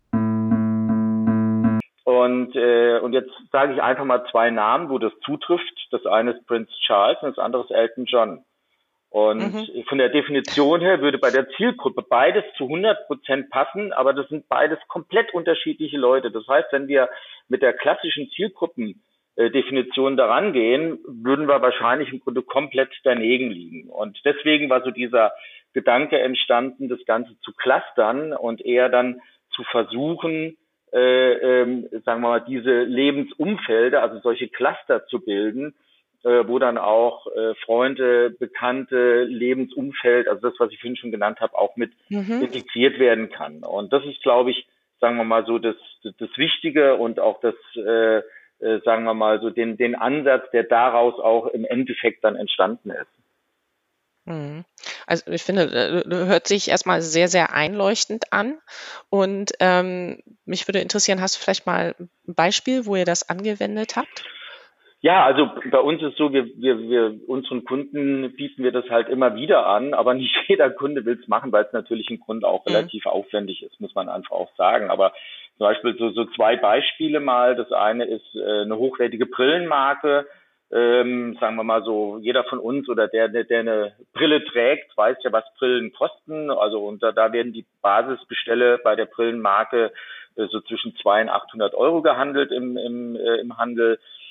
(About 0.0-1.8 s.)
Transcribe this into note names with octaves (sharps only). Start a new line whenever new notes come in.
A2
A2
A2
A2
A2